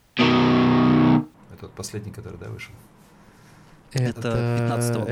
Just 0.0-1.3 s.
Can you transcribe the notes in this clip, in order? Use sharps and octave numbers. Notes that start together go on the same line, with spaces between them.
B2 D#3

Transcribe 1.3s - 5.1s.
Это вот последний, который, да, вышел? Это 15 года.